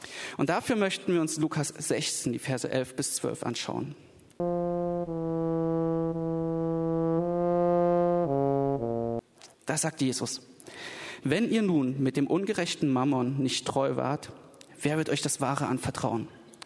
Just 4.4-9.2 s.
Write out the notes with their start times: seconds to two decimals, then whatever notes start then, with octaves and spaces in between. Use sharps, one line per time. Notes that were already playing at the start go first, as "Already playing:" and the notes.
Already playing: F3
5.07 E3
6.14 E3
7.20 F3
8.26 C#3
8.79 A#2